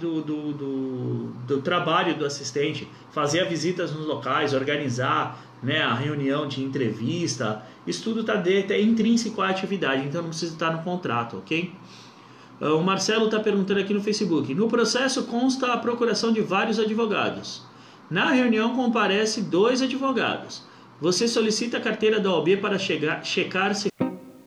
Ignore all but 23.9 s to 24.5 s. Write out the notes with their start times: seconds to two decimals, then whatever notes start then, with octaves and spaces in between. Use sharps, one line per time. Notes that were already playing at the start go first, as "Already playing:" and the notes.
24.00 F#3 C4 D#4